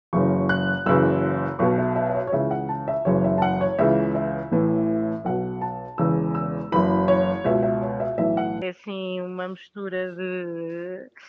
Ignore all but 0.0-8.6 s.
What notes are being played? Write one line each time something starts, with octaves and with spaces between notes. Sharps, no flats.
F#1 F#2 C#3 E3 C#6
F#6
F#1 F#2 C#3 E3 E6
B1 B2 C#6
E5
E5
E5
C#5
C#5
C#2 C#3 E3 E5
F#5
A5
E5
F#1 F#2 C#3 E3 C#5
E5
A5
F#5
C#5
C#2 C#3 E3 E5
E5
A1 A2 E3
B1 B2 F#5
A5
E1 E2 C#3 E3 E6
E6
F#1 F#2 E3 B5
C#5
C#2 B2 E5
E5
C#5
E5
B1 A2 E3 E5
F#5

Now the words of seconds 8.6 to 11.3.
é assim uma mistura de.